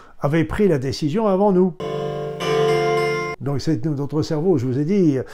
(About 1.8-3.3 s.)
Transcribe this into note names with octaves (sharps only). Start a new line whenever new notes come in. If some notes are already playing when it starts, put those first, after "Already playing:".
Already playing: G2 D3 F3
D2 D3 F3 G4
F4
F4